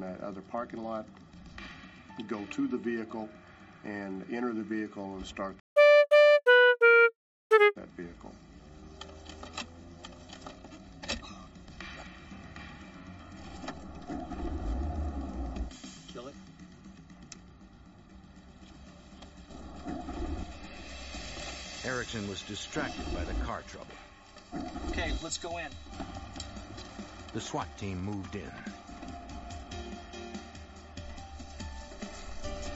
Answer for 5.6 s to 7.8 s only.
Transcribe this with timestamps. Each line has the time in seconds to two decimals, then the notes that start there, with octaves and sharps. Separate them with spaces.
5.76 D5
6.11 D5
6.46 B4
6.81 A#4
7.51 A4
7.59 G#4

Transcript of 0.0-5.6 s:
that other parking lot, go to the vehicle, and enter the vehicle and start